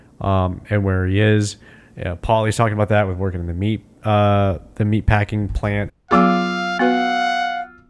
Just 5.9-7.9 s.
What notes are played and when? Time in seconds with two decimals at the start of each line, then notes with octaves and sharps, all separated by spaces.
6.11 F#3 B3 F4 G#4 F5 D6 E6
6.79 B3 F#4 B4 F5 F#5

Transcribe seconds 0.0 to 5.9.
um, and where he is. Yeah, Paulie's talking about that with working in the meat, uh, the meat packing plant